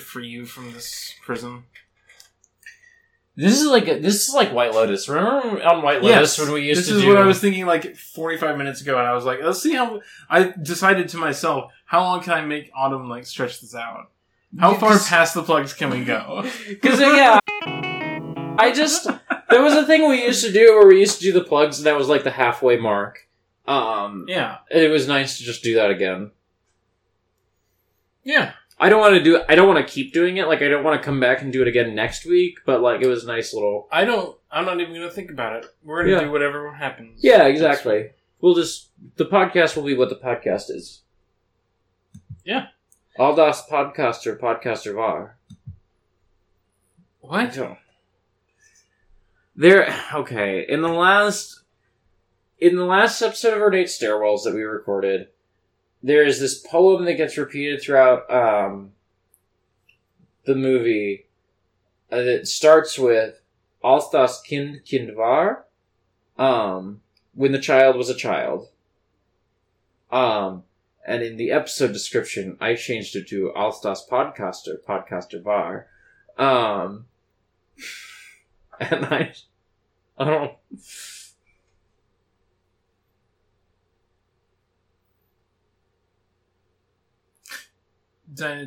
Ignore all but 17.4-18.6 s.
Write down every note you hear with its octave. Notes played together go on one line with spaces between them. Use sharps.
G#4
E4
D#2 C#3 E3 F#4
F#4
D#2 C#3 E3 D#4
C#3 E3